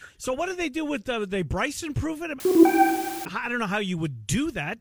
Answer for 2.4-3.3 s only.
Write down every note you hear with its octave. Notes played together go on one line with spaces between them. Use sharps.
F#4
E4
G5